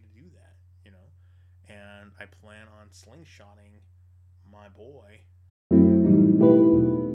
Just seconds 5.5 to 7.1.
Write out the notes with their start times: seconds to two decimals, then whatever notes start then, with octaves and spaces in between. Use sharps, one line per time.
5.71 F#2 F#3 A3 C4 E4
6.05 A2 E3 G3 D#4
6.39 B2 A3 E4 G4 B4
6.72 E2 B2 F#3 B3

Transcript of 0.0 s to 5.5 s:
to do that, you know. And I plan on slingshotting my boy